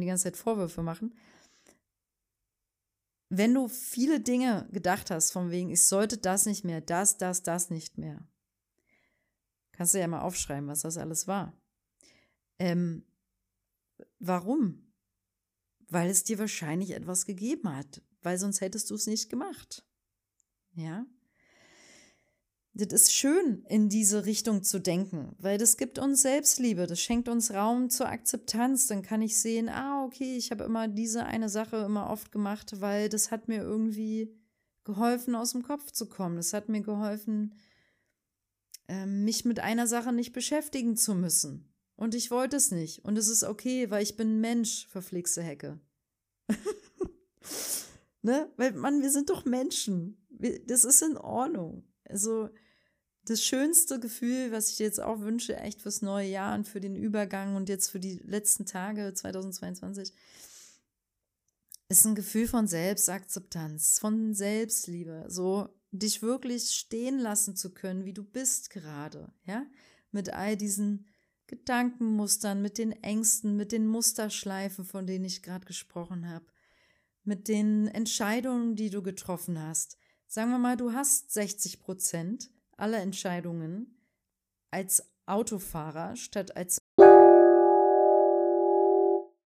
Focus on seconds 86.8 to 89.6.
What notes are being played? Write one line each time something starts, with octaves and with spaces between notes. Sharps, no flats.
F4 G4 D5 D#5 F#5 G#5